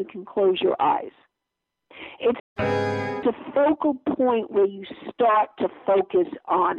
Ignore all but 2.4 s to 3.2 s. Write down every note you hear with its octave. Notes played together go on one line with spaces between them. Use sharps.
G#2 C#3 G3 B3 C4 G#4 B4 D#5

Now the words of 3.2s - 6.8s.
a focal point where you start to focus on